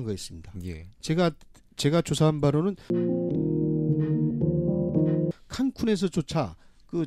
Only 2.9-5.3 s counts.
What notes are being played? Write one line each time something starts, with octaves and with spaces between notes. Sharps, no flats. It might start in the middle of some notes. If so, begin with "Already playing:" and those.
Already playing: A#2 F3
C4
D3
C2 D#3
G3
D3
A#3
D#2 F3
G3
D#3 F3